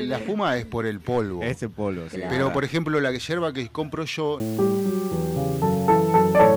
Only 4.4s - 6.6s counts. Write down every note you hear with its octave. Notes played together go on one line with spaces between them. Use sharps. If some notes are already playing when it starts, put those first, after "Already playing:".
Already playing: A2
G3 G4
F#3
E2
C#3
F#2 A4
E3 A4
F#2 A4
D5
A2 A4 C#5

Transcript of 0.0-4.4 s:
el- la espuma es por el polvo. Ese polvo, sí. Claro. Pero, por ejemplo, la yerba que compro yo